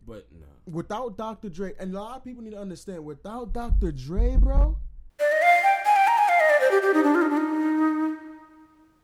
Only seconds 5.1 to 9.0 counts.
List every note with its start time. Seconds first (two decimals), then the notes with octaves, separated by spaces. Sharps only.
5.20 D5
5.32 D#5
5.42 F5
5.63 G5
5.86 G#5
5.96 G5
6.08 A#5
6.18 G#5
6.29 F5
6.40 D#5
6.50 D5
6.61 C5
6.71 G4
6.82 G4
6.94 D#4
7.04 D4
7.15 F4
7.22 D#4
7.30 D4
7.37 D#4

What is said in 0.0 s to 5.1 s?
But nah. Without Dr. Dre, and a lot of people need to understand, without Dr. Dre, bro,